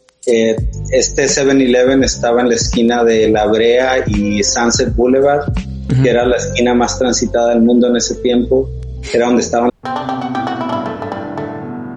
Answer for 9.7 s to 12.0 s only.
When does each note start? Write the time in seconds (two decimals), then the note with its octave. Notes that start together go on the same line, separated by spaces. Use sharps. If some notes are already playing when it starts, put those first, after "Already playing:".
9.83 B2 C4
9.96 D4
10.00 C3
10.09 G4
10.17 B2
10.21 F#4
10.35 A2 G4
10.47 F#4
10.52 B2
10.61 E4
10.69 G2 D4
10.72 E4
10.86 F#2 A3
10.99 G2
11.02 A3
11.11 A2 G3
11.25 D3
11.37 D3 A3
11.62 B2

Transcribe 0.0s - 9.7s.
Eh, este 7-Eleven estaba en la esquina de La Brea y Sunset Boulevard, que era la esquina más transitada del mundo en ese tiempo. Era donde estaban